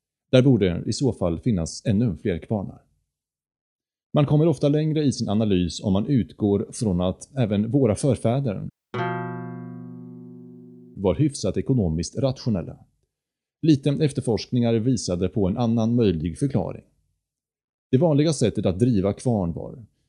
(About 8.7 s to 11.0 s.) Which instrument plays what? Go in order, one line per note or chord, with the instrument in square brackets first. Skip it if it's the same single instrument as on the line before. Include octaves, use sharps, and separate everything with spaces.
[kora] B2 F3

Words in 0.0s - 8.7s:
Där borde i så fall finnas ännu fler kvarnar. Man kommer ofta längre i sin analys om man utgår från att även våra förfäder